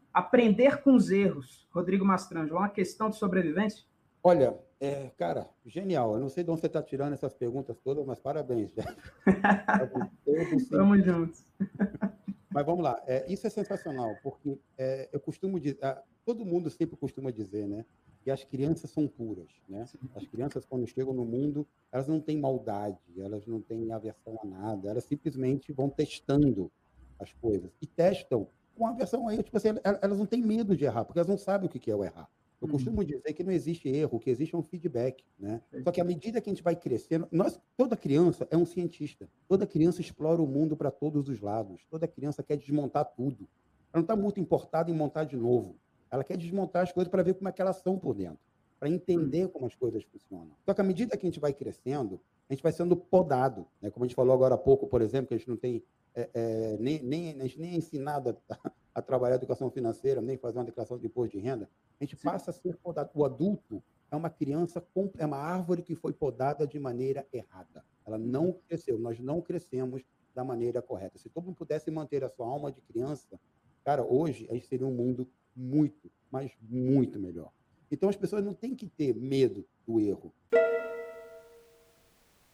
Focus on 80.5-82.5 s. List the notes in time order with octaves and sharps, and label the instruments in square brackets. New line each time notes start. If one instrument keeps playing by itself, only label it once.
[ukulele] A#4 E5